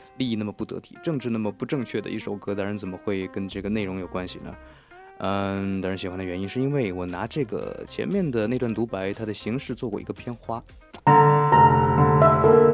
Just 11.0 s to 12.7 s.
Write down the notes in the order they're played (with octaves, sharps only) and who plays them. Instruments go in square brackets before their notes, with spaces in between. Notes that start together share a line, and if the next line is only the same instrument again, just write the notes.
[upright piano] D3 [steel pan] A#5
[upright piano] F1 [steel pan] A#5
[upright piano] D3
[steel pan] E5
[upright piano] A#3 [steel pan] A4